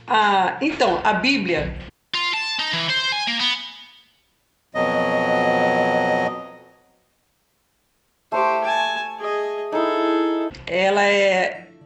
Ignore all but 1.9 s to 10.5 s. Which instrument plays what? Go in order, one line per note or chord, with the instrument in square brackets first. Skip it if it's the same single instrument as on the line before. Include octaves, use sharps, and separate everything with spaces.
[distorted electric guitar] F4
A5
D#4
E3
C5
G#5
A#3
B3
[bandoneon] F2 B2 F#3 D#5
[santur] A3 C#6 [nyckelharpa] G4 C5
[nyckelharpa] G#5 A5
G#4 D#5
[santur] D#4 E4 [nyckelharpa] G#4 A4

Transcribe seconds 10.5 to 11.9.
ela é,